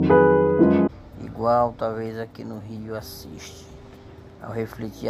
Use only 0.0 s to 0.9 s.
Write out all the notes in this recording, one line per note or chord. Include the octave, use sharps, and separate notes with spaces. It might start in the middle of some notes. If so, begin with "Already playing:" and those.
Already playing: F2 D#3 F#3
G#4 B4
F#2 F3 G#3